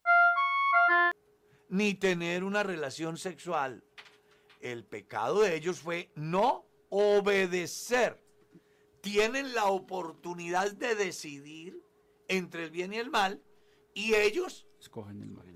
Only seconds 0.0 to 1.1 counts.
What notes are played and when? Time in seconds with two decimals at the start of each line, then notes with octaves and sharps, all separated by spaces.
0.06 F5
0.37 C#6
0.73 F5
0.89 F4